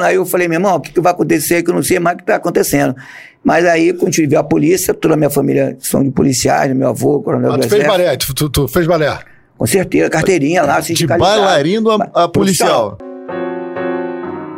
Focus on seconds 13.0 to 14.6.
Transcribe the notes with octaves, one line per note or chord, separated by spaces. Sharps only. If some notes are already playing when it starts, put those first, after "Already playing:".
Already playing: C4 F#4 C#5
F3 C4 F#4 C#5
F3 C4 F#4 C#5
F#2 D#3 F#3